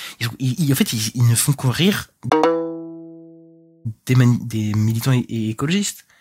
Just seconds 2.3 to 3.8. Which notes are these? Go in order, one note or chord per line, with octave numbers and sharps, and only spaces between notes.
D#3
E3